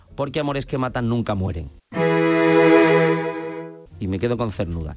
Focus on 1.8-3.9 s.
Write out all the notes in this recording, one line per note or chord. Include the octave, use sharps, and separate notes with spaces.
E3 E4 G#4 B4